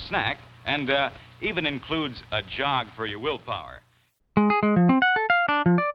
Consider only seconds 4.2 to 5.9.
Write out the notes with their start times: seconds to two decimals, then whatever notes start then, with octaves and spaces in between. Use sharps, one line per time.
4.37 G#3
4.50 G#4
4.63 G#3
4.76 F3
4.89 C4
5.02 F#5
5.16 A4
5.30 F5
5.49 D4
5.66 F3
5.78 D5